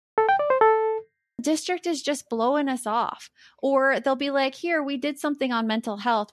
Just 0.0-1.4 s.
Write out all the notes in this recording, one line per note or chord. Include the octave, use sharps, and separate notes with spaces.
A4
G5
D5
C5
A4